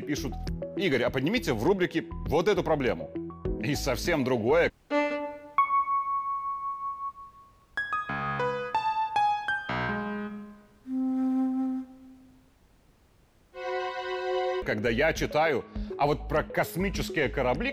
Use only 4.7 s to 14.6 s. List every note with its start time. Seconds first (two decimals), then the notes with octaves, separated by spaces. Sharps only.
4.90 D4
5.58 C#6
7.77 G#6
7.93 D#6
8.09 C#2
8.39 B4
8.75 A5
9.16 G#5
9.48 G6
9.69 B1
9.89 G#3
10.86 C4
13.52 F#4 C5 F#5 B5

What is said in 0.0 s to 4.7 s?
пишут «Игорь, а поднимите в рубрике вот эту проблему». И совсем другое,